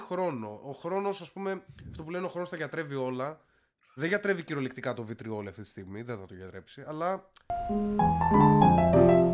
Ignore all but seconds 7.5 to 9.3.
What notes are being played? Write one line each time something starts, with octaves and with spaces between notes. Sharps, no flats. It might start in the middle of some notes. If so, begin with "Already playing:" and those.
Already playing: F5
G#3
E2 G#5
A5
D3 G#3 B5
A5
F2 G#5
E5
C3 F3 D5
E5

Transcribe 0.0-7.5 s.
χρόνο. Ο χρόνος, ας πούμε, αυτό που λένε ο χρόνος τα γιατρεύει όλα. Δεν γιατρεύει κυριολεκτικά το βιτριόλι αυτή τη στιγμή, δεν θα το γιατρέψει, αλλά